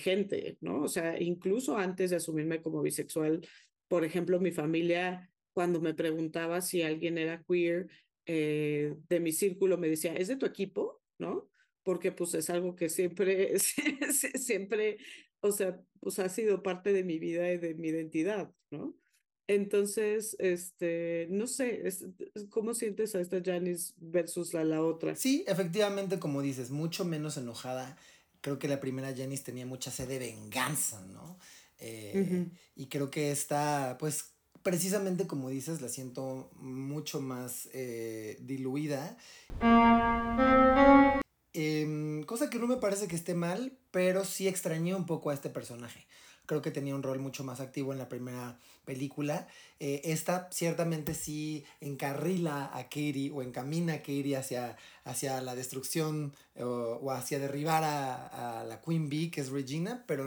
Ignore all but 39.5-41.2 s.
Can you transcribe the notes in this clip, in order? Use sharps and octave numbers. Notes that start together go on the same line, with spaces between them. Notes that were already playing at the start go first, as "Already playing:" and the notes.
A#3
C4
C#4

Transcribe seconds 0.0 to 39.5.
gente, ¿no? O sea, incluso antes de asumirme como bisexual, por ejemplo, mi familia, cuando me preguntaba si alguien era queer, eh, de mi círculo me decía, ¿es de tu equipo? ¿No? Porque pues es algo que siempre, siempre, o sea, pues ha sido parte de mi vida y de mi identidad, ¿no? Entonces, este, no sé, ¿cómo sientes a esta Janice versus la, la otra? Sí, efectivamente, como dices, mucho menos enojada. Creo que la primera Janice tenía mucha sed de venganza, ¿no? Eh, y creo que esta, pues, precisamente como dices, la siento mucho más eh, diluida.